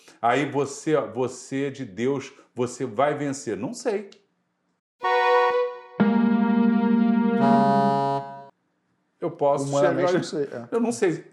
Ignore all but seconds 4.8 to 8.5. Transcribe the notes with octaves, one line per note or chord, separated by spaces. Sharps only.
F#4 B4 A#5 C#6
G3 G#3 A#3
C#3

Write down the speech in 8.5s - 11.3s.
Eu posso Humanamente chegar... não sei. É. Eu não sei.